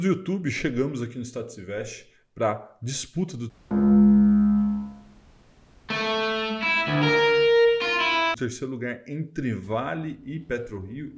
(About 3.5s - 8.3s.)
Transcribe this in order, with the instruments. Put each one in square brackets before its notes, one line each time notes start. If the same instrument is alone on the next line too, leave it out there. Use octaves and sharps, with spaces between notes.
[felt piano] C#2
[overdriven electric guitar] A3
E4
D2
A#4
F4
E4